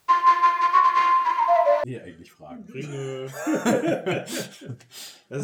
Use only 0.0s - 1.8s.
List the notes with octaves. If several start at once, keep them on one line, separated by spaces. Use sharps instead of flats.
C6
C6
C6
C6
C#6
C6
C6
B5
C6
A#5
F5
E5
D5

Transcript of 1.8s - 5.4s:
ich eigentlich fragen. Ringe. das